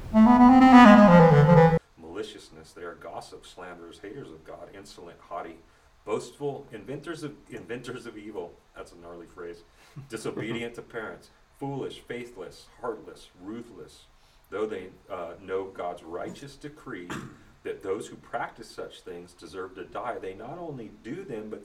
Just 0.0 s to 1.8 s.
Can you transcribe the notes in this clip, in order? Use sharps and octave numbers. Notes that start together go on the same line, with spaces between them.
A3
B3
B3
C4
C4
B3
G#3
G#3
F3
E3
D3
F3
E3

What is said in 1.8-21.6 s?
maliciousness. They are gossips, slanderers, haters of God, insolent, haughty, boastful, inventors of inventors of evil. That's a gnarly phrase. Disobedient to parents, foolish, faithless, heartless, ruthless. Though they uh, know God's righteous decree that those who practice such things deserve to die, they not only do them, but